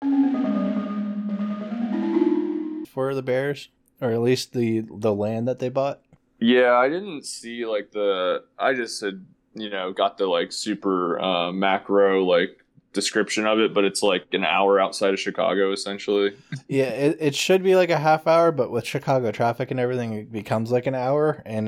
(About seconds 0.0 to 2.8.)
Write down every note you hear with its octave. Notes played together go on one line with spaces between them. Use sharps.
C#4
C4
B3
A3
G#3
G3
G#3
G#3
G3
G#3
G#3
A3
A#3
B3
D4 E4
D4 E4
D#4 F4